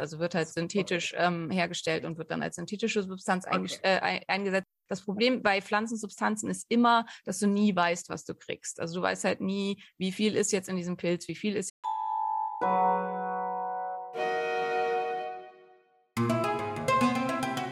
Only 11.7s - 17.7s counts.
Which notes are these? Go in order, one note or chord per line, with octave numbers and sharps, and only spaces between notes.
G#5 A5 B5
F#3 B4
F#4 A#4 D#5
A#2
E4
G#4
G#2
D#2
C5
B3
C4
E4
G4
F#4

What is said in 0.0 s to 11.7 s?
Also wird halt synthetisch ähm, hergestellt und wird dann als synthetische Substanz einges- äh, ein- eingesetzt. Das Problem bei Pflanzensubstanzen ist immer, dass du nie weißt, was du kriegst. Also du weißt halt nie, wie viel ist jetzt in diesem Pilz, wie viel ist